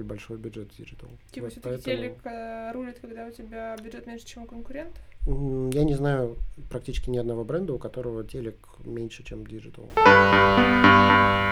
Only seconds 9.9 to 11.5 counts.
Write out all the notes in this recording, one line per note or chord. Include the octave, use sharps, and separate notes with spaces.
A4
G2 B4
G2
B3
G2
G2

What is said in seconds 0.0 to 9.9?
большой бюджет digital. Типа Вот все-таки поэтому, телек э, рулит, когда у тебя бюджет меньше, чем у конкурентов? Я не знаю практически ни одного бренда, у которого телек меньше, чем digital.